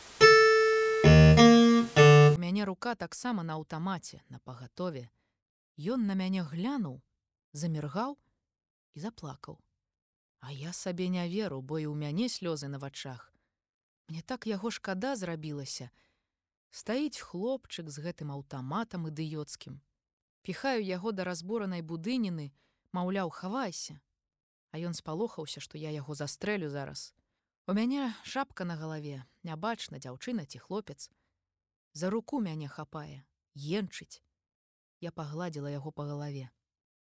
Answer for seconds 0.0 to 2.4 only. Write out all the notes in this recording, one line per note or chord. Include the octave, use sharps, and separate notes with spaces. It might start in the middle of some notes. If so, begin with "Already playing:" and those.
A4
D#2
A#3
D3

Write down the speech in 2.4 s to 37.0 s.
мяне рука таксама на аўтамаце, на пагатове. Ён на мяне глянуў, заміргаў і заплакаў. А я сабе не веру, бо і ў мяне слёзы на вачах. Мне так яго шкада зрабілася. Стаіць хлопчык з гэтым аўтаматам ідыёцкім. Піхаю яго да разборанай будыніны, маўляў хавайся а ён спалохаўся што я яго застрэлю зараз у мяне шапка на галаве нябачна дзяўчына ці хлопец за руку мяне хапае енчыць я пагладзіла яго па галаве